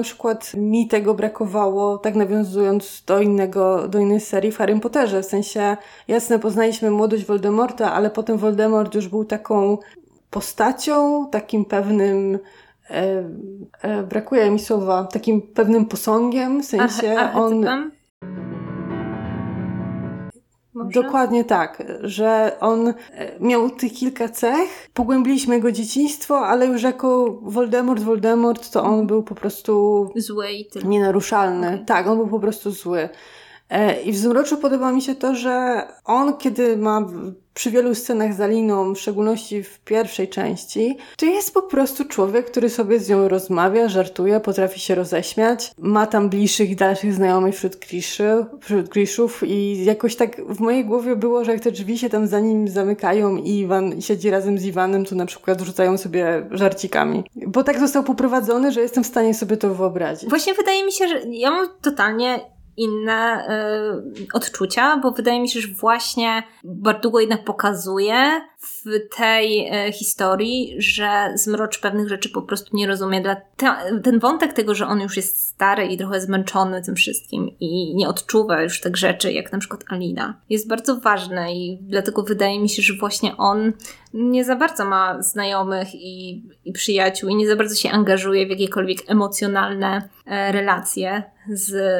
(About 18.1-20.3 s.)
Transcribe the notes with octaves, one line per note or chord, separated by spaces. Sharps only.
D3 F#3
B2 E3
B2 E3
D3 F#3
B2 E3
A2 D3
A2
A2
F#2 B2
B2 E3
B2 E3
D3 F#3
B2 E3
D3 F#3